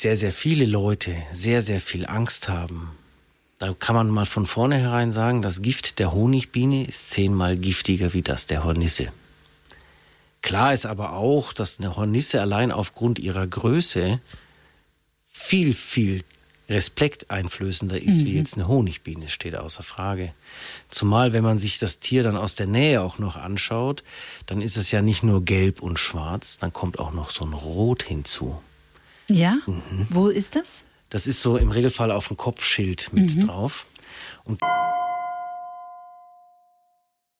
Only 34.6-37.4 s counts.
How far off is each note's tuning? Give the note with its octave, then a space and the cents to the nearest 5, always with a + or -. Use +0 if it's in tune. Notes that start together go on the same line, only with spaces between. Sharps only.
F5 +30 C6 -35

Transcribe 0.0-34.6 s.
sehr, sehr viele Leute sehr, sehr viel Angst haben, da kann man mal von vornherein sagen, das Gift der Honigbiene ist zehnmal giftiger wie das der Hornisse. Klar ist aber auch, dass eine Hornisse allein aufgrund ihrer Größe viel, viel respekteinflößender ist mhm. wie jetzt eine Honigbiene, steht außer Frage. Zumal, wenn man sich das Tier dann aus der Nähe auch noch anschaut, dann ist es ja nicht nur gelb und schwarz, dann kommt auch noch so ein Rot hinzu. Ja? Mhm. Wo ist das? Das ist so im Regelfall auf dem Kopfschild mit mhm. drauf. Und